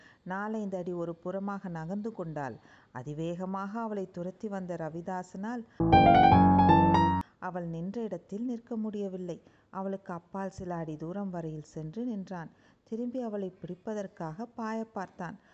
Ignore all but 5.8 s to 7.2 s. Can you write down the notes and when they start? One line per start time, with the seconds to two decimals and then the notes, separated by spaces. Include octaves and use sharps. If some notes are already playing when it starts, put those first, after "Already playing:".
Already playing: A1 E3
5.92 F#1 G5
6.06 F5
6.15 F#5
6.23 G5
6.32 F#2 G#5
6.58 G#5
6.69 E3 A5
6.94 A#5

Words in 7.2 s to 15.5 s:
அவள் நின்ற இடத்தில் நிற்க முடியவில்லை. அவளுக்கு அப்பால் சில அடி தூரம் வரையில் சென்று நின்றான். திரும்பி அவளை பிடிப்பதற்காக பாயப் பார்த்தான்.